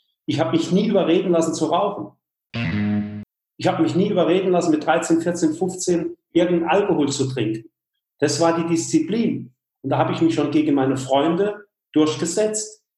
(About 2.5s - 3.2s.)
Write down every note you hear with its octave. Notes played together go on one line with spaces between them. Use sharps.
A#2
E2
G#2